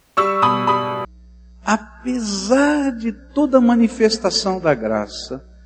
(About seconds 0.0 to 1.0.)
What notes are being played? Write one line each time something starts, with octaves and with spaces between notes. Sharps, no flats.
G3 C#6 E6
B2 B5 D#6
G3 B5 D#6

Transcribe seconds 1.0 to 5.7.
apesar de toda manifestação da graça,